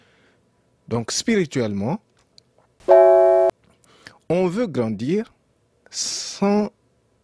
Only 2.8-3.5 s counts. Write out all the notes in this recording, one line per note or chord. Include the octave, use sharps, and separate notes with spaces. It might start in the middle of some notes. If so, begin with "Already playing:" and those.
F#4 C#5 E5 G#5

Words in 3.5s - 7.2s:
on veut grandir sans